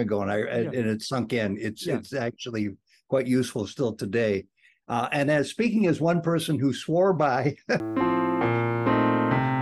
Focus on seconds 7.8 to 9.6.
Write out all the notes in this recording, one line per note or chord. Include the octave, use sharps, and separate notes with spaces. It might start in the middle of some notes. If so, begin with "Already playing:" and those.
Already playing: A2
F3 C4
A#2
A3 C4 D#4
C3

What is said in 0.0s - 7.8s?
ago, and I yeah. and it sunk in. It's yeah. it's actually quite useful still today. Uh, and as speaking as one person who swore by,